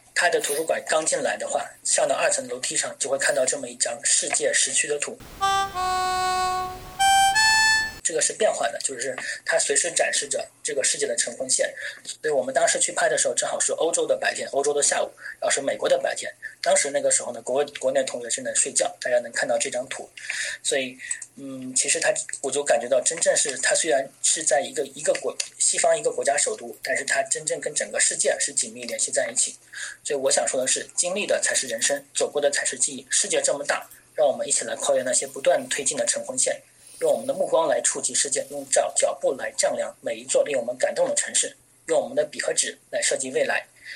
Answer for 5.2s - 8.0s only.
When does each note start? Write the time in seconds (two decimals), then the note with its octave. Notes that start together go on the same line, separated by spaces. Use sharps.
5.42 G4
5.75 F#4
7.00 G5
7.36 A5